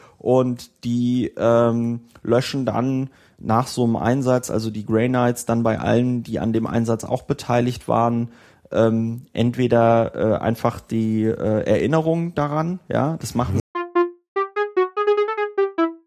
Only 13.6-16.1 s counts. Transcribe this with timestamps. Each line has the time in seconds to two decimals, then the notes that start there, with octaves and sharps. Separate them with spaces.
13.75 F4
13.95 F4
14.36 G4
14.56 G#4
14.77 F#4
14.97 G#4
15.07 G#4
15.17 G#4
15.28 A4
15.37 G#4
15.58 G4
15.78 E4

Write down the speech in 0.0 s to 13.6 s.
und die ähm, löschen dann nach so einem Einsatz, also die Grey Knights dann bei allen, die an dem Einsatz auch beteiligt waren, ähm, entweder äh, einfach die äh, Erinnerung daran, ja, das machen mhm.